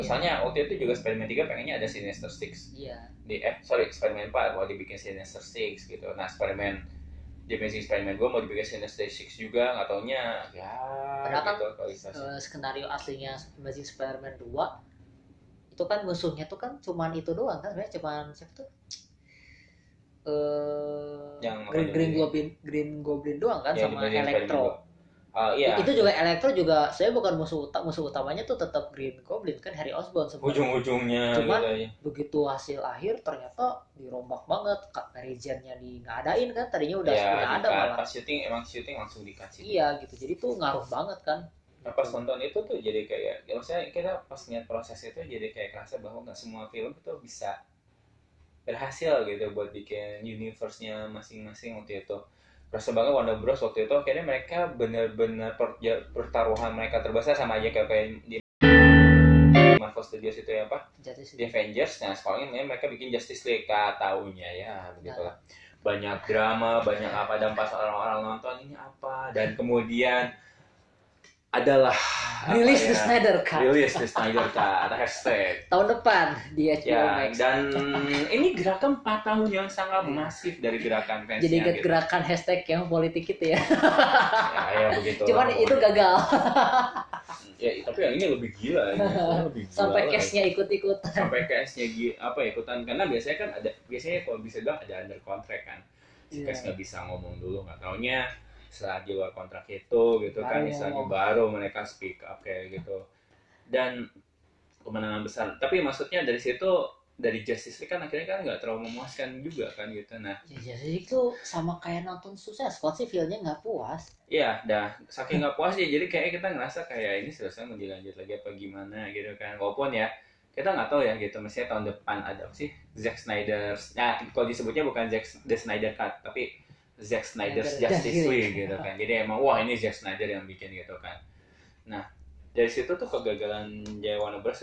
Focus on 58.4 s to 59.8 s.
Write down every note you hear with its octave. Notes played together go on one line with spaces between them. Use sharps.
D#2 C#4 A4 B4 G5
F4 G4 C#5 D5 F5